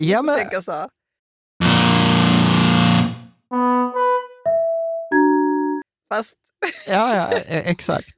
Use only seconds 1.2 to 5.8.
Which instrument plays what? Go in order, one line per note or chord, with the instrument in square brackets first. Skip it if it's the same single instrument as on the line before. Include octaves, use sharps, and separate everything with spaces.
[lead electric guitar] F2 A#2
[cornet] B3
B4
[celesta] E5
D4 F#4 A#5 G#6